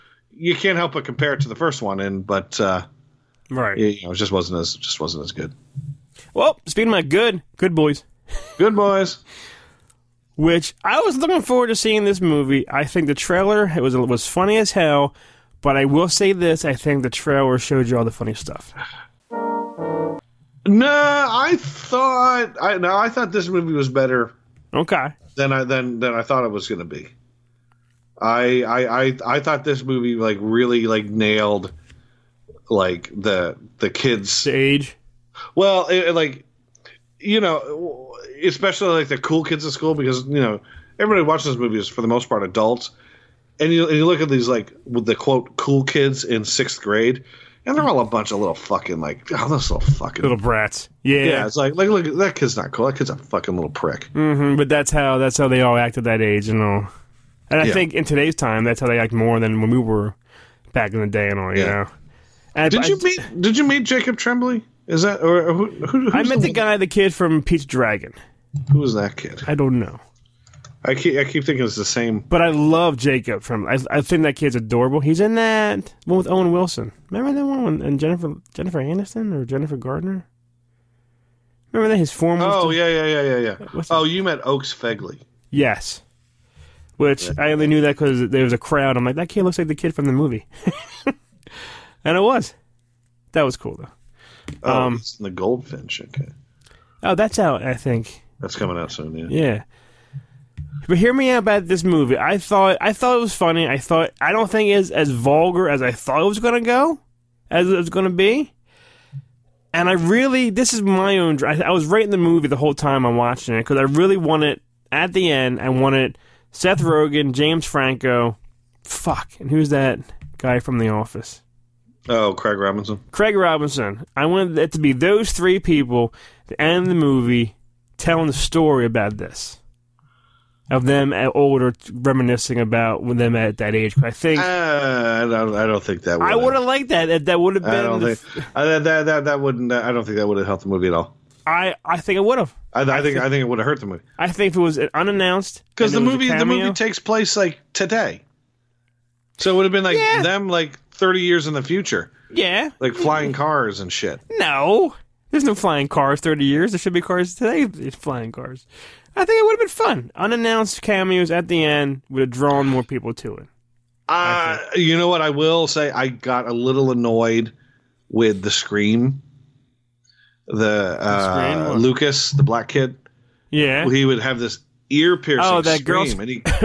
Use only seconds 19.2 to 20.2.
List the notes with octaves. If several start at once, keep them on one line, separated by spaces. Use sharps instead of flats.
G#3 A#3 D4 A#4
G#1 E3 C#4 D4 A#4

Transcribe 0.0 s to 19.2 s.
you can't help but compare it to the first one, and but uh, right. you know, it just wasn't as just wasn't as good. Well, speaking of my good, good boys. Good boys. Which I was looking forward to seeing this movie. I think the trailer it was was funny as hell, but I will say this: I think the trailer showed you all the funny stuff.